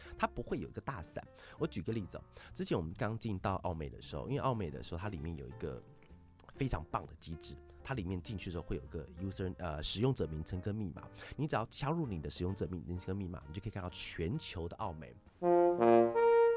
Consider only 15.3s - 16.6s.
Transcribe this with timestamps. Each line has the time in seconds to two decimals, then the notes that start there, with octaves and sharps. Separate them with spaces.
15.43 F3
15.79 A#2
16.15 A#4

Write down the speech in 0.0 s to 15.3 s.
它不会有一个大伞。我举个例子哦，之前我们刚进到澳美的时候，因为澳美的时候它里面有一个 非常棒的机制，它里面进去的时候会有个 user 呃使用者名称跟密码，你只要敲入你的使用者名名称跟密码，你就可以看到全球的澳美。